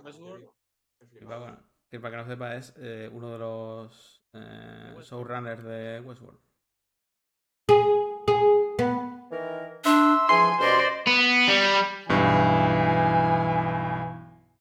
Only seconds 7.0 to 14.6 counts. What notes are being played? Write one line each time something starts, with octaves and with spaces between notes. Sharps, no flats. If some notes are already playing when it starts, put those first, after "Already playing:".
G#4
G#4
B3
D#3 E3 A#4
D4 E5 C6 E6
E3 F3 G#4 G#5 C6
D#2 B2 C#4 C5 D5 D#5
B3
G3
B1 G2 E3 G#5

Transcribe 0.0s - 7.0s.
El flipado, flipado bueno, que para que no lo sepa es eh, uno de los eh, showrunners de Westworld.